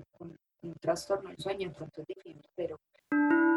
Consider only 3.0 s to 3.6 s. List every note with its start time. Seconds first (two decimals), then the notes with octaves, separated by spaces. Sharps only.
3.12 D4
3.31 E4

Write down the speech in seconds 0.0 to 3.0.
un, trastorno del sueño, entonces es difícil, pero